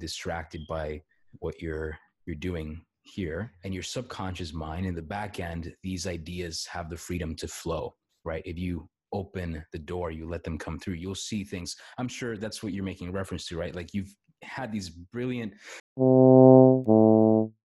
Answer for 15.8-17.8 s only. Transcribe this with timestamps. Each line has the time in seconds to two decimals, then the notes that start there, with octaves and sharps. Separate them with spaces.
15.99 C3
16.88 A2